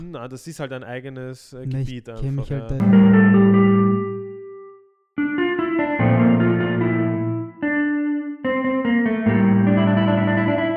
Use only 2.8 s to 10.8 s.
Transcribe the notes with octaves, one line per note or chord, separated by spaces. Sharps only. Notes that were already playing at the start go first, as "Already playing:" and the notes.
Already playing: A2 G3
A#4
A4
G4
G4
D4
F4
E4
D4
A#2 F3 A3 C4
A#3
F4
F4
E4
D4
C4
C4
A#3
A3
A2 G3 A#3
D4
E4
D4
E4
D4
E4
D4
E4
D4
E4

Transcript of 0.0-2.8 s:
Na, das ist halt ein eigenes äh, ich Gebiet kenne mich halt da ja.